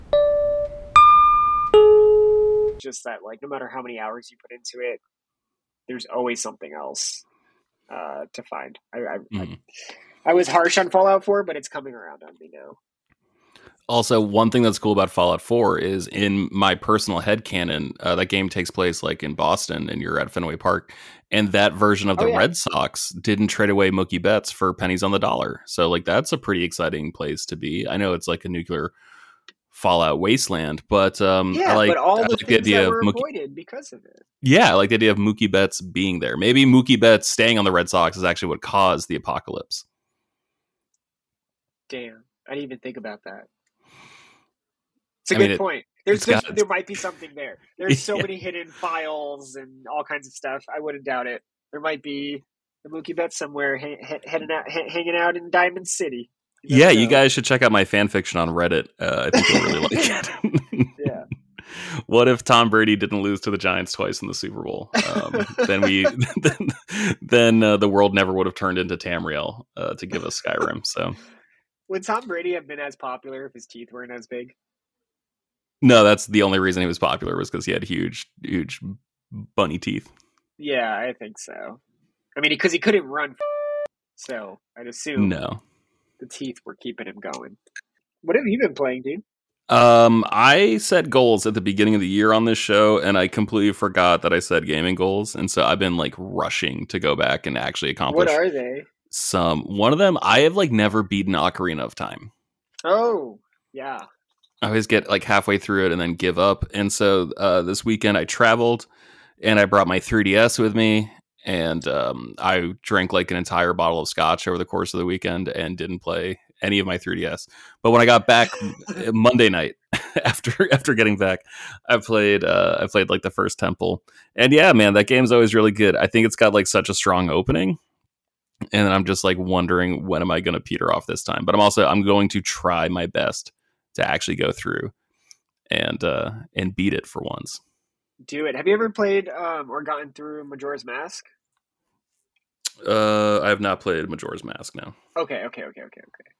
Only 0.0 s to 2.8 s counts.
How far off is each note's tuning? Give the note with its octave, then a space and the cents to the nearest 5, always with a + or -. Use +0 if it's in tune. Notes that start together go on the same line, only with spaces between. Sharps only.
D5 -5
D6 +40
G#4 +35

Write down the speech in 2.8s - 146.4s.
just that like no matter how many hours you put into it, there's always something else uh, to find. I, I, mm. I I was harsh on Fallout 4, but it's coming around on me now. Also, one thing that's cool about Fallout 4 is in my personal head canon, uh, that game takes place like in Boston and you're at Fenway Park. And that version of the oh, yeah. Red Sox didn't trade away Mookie Betts for pennies on the dollar. So, like, that's a pretty exciting place to be. I know it's like a nuclear Fallout wasteland, but um, yeah, I like, but all the like the idea of Mookie, because of it. Yeah, I like the idea of Mookie Betts being there. Maybe Mookie Betts staying on the Red Sox is actually what caused the apocalypse. Damn, I didn't even think about that. It's a I good mean, point. There's, there's got, there might be something there. There's so yeah. many hidden files and all kinds of stuff. I wouldn't doubt it. There might be the Mookie Betts somewhere, ha- heading out, ha- hanging out in Diamond City. You yeah, know. you guys should check out my fan fiction on Reddit. Uh, I think you'll really like it. yeah. What if Tom Brady didn't lose to the Giants twice in the Super Bowl? Um, then we, then, then uh, the world never would have turned into Tamriel uh, to give us Skyrim. So, would Tom Brady have been as popular if his teeth weren't as big? No, that's the only reason he was popular was because he had huge, huge bunny teeth. Yeah, I think so. I mean, because he couldn't run, so I'd assume no, the teeth were keeping him going. What have you been playing, dude? Um, I set goals at the beginning of the year on this show, and I completely forgot that I set gaming goals, and so I've been like rushing to go back and actually accomplish. What are they? Some one of them I have like never beaten Ocarina of Time. Oh yeah, I always get like halfway through it and then give up. And so uh, this weekend I traveled and I brought my 3DS with me and um, I drank like an entire bottle of scotch over the course of the weekend and didn't play any of my 3DS. But when I got back Monday night after after getting back, I played uh, I played like the first temple. And yeah, man, that game's always really good. I think it's got like such a strong opening. And then I'm just like wondering when am I going to peter off this time? But I'm also I'm going to try my best to actually go through and uh and beat it for once. Do it. Have you ever played um or gotten through Majora's Mask? Uh, I have not played Majora's Mask now. Okay, okay, okay, okay, okay.